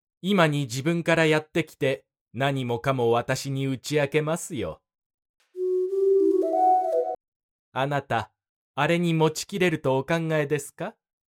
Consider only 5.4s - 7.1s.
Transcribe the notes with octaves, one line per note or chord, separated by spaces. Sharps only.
F#4
G4
E4
F#4
E5
F#5
E5
B4